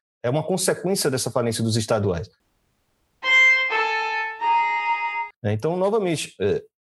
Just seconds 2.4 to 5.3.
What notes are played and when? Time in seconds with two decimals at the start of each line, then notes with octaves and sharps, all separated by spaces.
3.23 C5 C6
3.70 A4 G#5
4.40 G#4 A#5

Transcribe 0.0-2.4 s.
é uma consequência dessa falência dos estaduais.